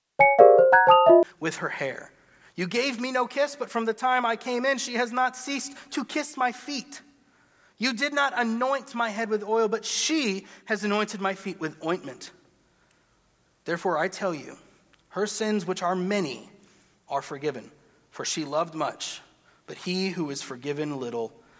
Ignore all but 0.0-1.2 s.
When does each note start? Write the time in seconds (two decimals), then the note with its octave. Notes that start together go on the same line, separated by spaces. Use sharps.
0.19 C#5 G#5 C#7
0.39 G4 G#4 A#4 C5 D5 F5
0.59 C5
0.72 F#5 A#5 F#6 G#6
0.87 C5 A5 D#6 F7
1.06 F4 D#5 E5